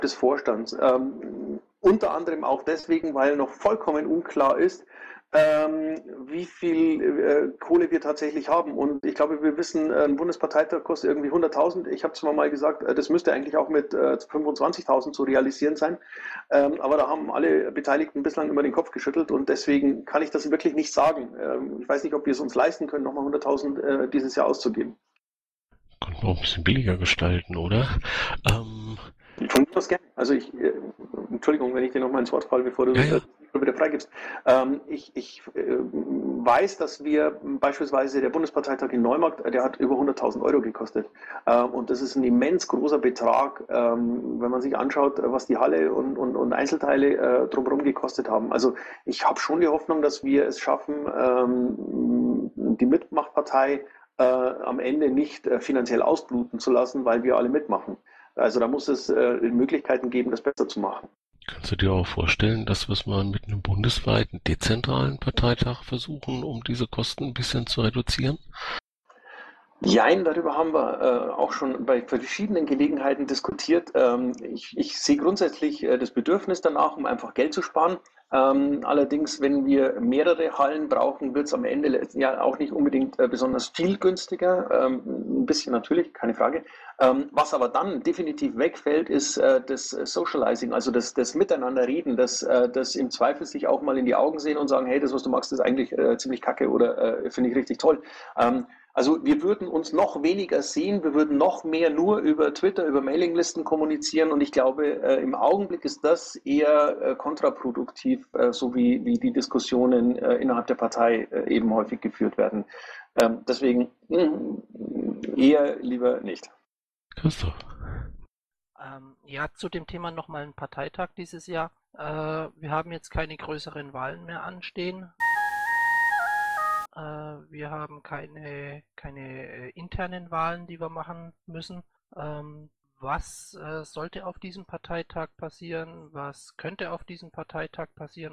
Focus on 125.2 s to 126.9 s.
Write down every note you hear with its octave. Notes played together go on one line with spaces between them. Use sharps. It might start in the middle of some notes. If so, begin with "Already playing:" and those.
A#5
G#5
G#5
A#5
G#5
F5
G#5
D#5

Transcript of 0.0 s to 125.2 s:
des Vorstands. Ähm, unter anderem auch deswegen, weil noch vollkommen unklar ist, ähm, wie viel äh, Kohle wir tatsächlich haben. Und ich glaube, wir wissen, ein Bundesparteitag kostet irgendwie 100.000. Ich habe zwar mal gesagt, äh, das müsste eigentlich auch mit äh, 25.000 zu realisieren sein. Ähm, aber da haben alle Beteiligten bislang immer den Kopf geschüttelt und deswegen kann ich das wirklich nicht sagen. Ähm, ich weiß nicht, ob wir es uns leisten können, nochmal 100.000 äh, dieses Jahr auszugeben. Könnten wir auch ein bisschen billiger gestalten, oder? Ähm, mir aus gerne. Also ich, äh, Entschuldigung, wenn ich dir noch mal ins Wort falle, bevor du ja, ja. wieder freigibst. Ähm, ich ich äh, weiß, dass wir beispielsweise der Bundesparteitag in Neumarkt, der hat über 100.000 Euro gekostet. Ähm, und das ist ein immens großer Betrag, ähm, wenn man sich anschaut, was die Halle und, und, und Einzelteile äh, drumherum gekostet haben. Also ich habe schon die Hoffnung, dass wir es schaffen, ähm, die Mitmachpartei äh, am Ende nicht äh, finanziell ausbluten zu lassen, weil wir alle mitmachen. Also da muss es äh, Möglichkeiten geben, das besser zu machen. Kannst du dir auch vorstellen, dass wir es mal mit einem bundesweiten dezentralen Parteitag versuchen, um diese Kosten ein bisschen zu reduzieren? Jein, darüber haben wir äh, auch schon bei verschiedenen Gelegenheiten diskutiert. Ähm, ich, ich sehe grundsätzlich äh, das Bedürfnis danach, um einfach Geld zu sparen. Ähm, allerdings, wenn wir mehrere Hallen brauchen, wird es am Ende ja auch nicht unbedingt äh, besonders viel günstiger. Ähm, ein bisschen natürlich, keine Frage. Ähm, was aber dann definitiv wegfällt, ist äh, das Socializing, also das, das Miteinanderreden, das, äh, das im Zweifel sich auch mal in die Augen sehen und sagen, hey, das, was du machst, ist eigentlich äh, ziemlich kacke oder äh, finde ich richtig toll. Also wir würden uns noch weniger sehen, wir würden noch mehr nur über Twitter, über Mailinglisten kommunizieren und ich glaube, äh, im Augenblick ist das eher äh, kontraproduktiv, äh, so wie, wie die Diskussionen äh, innerhalb der Partei äh, eben häufig geführt werden. Ähm, deswegen mh, hm, eher lieber nicht. Christoph. Ähm, ja, zu dem Thema nochmal ein Parteitag dieses Jahr. Äh, wir haben jetzt keine größeren Wahlen mehr anstehen.